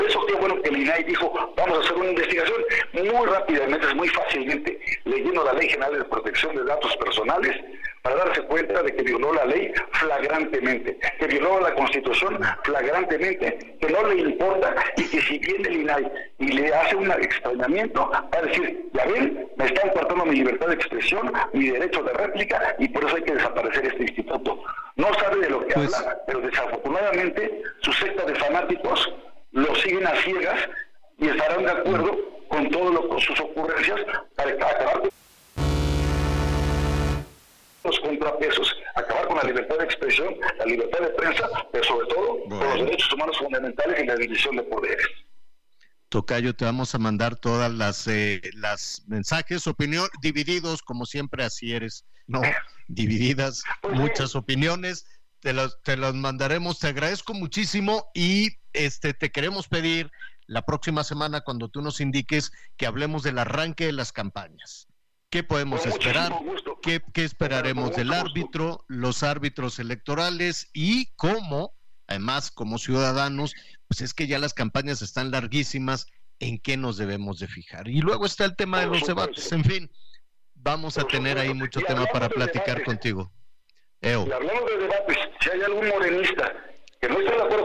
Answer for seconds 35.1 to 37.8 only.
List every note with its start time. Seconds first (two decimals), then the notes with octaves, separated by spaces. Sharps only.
35.57 A1 D2 D3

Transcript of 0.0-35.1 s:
eso qué bueno que el INAI dijo, vamos a hacer una investigación muy rápidamente, muy fácilmente, leyendo la Ley General de Protección de Datos Personales, para darse cuenta de que violó la ley flagrantemente, que violó la Constitución flagrantemente, que no le importa y que si viene el INAI y le hace un extrañamiento, va a decir, ya ven, me están cortando mi libertad de expresión, mi derecho de réplica y por eso hay que desaparecer este instituto. No sabe de lo que pues habla, pero desafortunadamente su secta de fanáticos lo siguen a ciegas y estarán de acuerdo con todas sus ocurrencias para acabar con